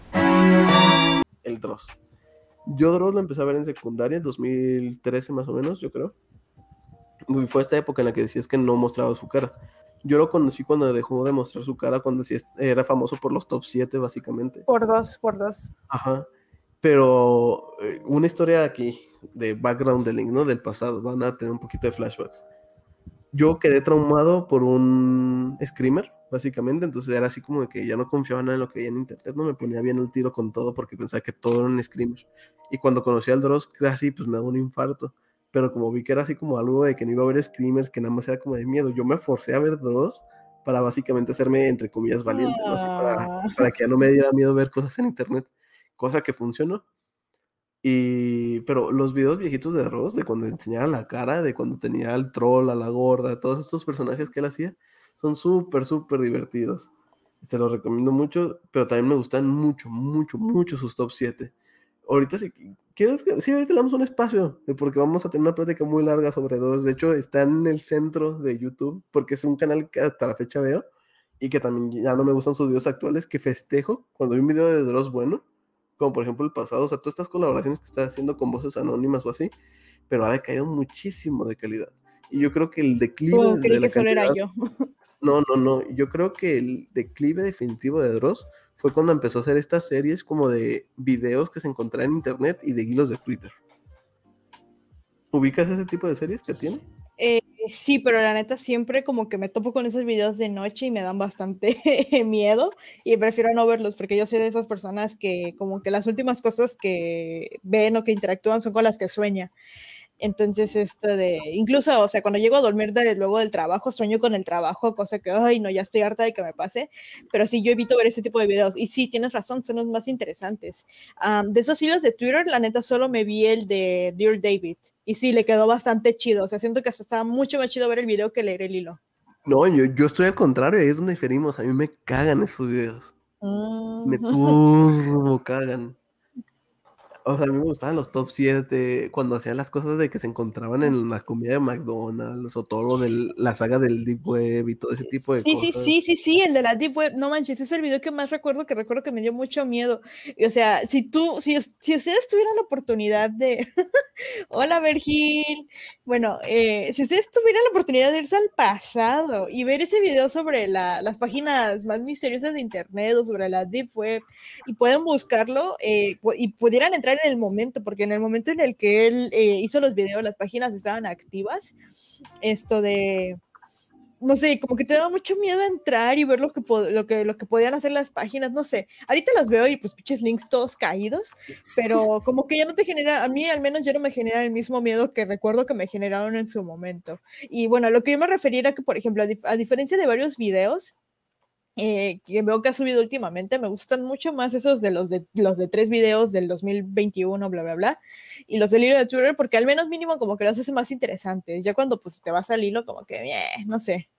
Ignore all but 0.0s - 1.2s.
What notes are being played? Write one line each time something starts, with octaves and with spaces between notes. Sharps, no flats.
F#3 C#4 E4
E3 A#5 D6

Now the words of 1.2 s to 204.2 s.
el Dross. Yo Dross lo empecé a ver en secundaria, en 2013 más o menos, yo creo. Fue esta época en la que decías que no mostraba su cara. Yo lo conocí cuando dejó de mostrar su cara, cuando era famoso por los top 7, básicamente. Por dos, por dos. Ajá. Pero eh, una historia aquí de background del link, ¿no? Del pasado. Van a tener un poquito de flashbacks yo quedé traumado por un screamer, básicamente, entonces era así como de que ya no confiaba nada en lo que veía en internet, no me ponía bien el tiro con todo porque pensaba que todo era un screamer. Y cuando conocí al Dross, casi pues me daba un infarto, pero como vi que era así como algo de que no iba a haber screamers, que nada más era como de miedo, yo me forcé a ver Dross para básicamente hacerme, entre comillas, valiente, para, ah. para que ya no me diera miedo ver cosas en internet, cosa que funcionó. Y, pero los videos viejitos de Ross, de cuando enseñaba la cara, de cuando tenía al troll, a la gorda, todos estos personajes que él hacía, son súper, súper divertidos. Se los recomiendo mucho, pero también me gustan mucho, mucho, mucho sus top 7. Ahorita si quieres que, sí, ahorita le damos un espacio, eh, porque vamos a tener una plática muy larga sobre dos. De hecho, está en el centro de YouTube, porque es un canal que hasta la fecha veo, y que también ya no me gustan sus videos actuales, que festejo cuando hay un video de Dross bueno como por ejemplo el pasado, o sea, todas estas colaboraciones que estás haciendo con voces anónimas o así, pero ha decaído muchísimo de calidad. Y yo creo que el declive oh, de la que era yo. No, no, no, yo creo que el declive definitivo de Dross fue cuando empezó a hacer estas series como de videos que se encontraban en internet y de hilos de Twitter. ¿Ubicas ese tipo de series que tiene? Eh, sí, pero la neta siempre como que me topo con esos videos de noche y me dan bastante miedo y prefiero no verlos porque yo soy de esas personas que como que las últimas cosas que ven o que interactúan son con las que sueña. Entonces, esto de, incluso, o sea, cuando llego a dormir de, luego del trabajo, sueño con el trabajo, cosa que, ay, no, ya estoy harta de que me pase, pero sí, yo evito ver ese tipo de videos. Y sí, tienes razón, son los más interesantes. de esos hilos de Twitter, la neta, solo me vi el de Dear David. Y sí, le quedó bastante chido. O sea, siento que hasta estaba mucho más chido ver el video que leer el hilo. No, yo, yo estoy al contrario, ahí es donde diferimos. A mí me cagan esos videos. Me mm. turbo cagan. O sea, a mí me gustaban los top 7 cuando hacían las cosas de que se encontraban en la comida de McDonald's o todo lo de la saga del Deep Web y todo ese tipo de cosas. Sí, sí, sí, sí, el de la Deep Web. No manches, es el video que más recuerdo, que recuerdo que me dio mucho miedo. o sea, si tú, si, si ustedes tuvieran la oportunidad de. Hola, Virgil. Bueno, eh, si ustedes tuvieran la oportunidad de irse al pasado y ver ese video sobre las páginas más misteriosas de Internet o sobre la Deep Web y pueden buscarlo eh, y pudieran entrar en el momento, porque en el momento en el que él eh, hizo los videos, las páginas estaban activas. Esto de, no sé, como que te daba mucho miedo entrar y ver lo que, lo que, lo que podían hacer las páginas, no sé. Ahorita las veo y pues pinches links todos caídos, pero como que ya no te genera, a mí al menos ya no me genera el mismo miedo que recuerdo que me generaron en su momento. Y bueno, lo que yo me refería era que, por ejemplo, a diferencia de varios videos, eh, que veo que ha subido últimamente. Me gustan mucho más esos de los de los de tres videos del 2021, bla, bla, bla. Y los del hilo de Twitter, porque al menos mínimo como que los hace más interesantes. Ya cuando pues te vas al hilo, como que, eh, no sé.